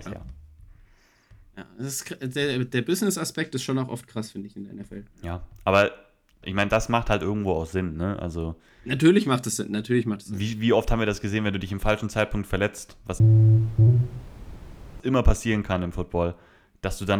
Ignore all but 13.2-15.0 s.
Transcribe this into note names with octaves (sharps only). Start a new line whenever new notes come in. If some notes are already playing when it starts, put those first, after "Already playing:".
Already playing: A2
A2
B2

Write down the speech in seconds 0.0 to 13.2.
klar. her. Ja, das ist, der der Business-Aspekt ist schon auch oft krass, finde ich, in der NFL. Ja. Aber ich meine, das macht halt irgendwo auch Sinn, ne? Also, Natürlich macht es Sinn, natürlich macht es Sinn. wie, wie oft haben wir das gesehen, wenn du dich im falschen Zeitpunkt verletzt, was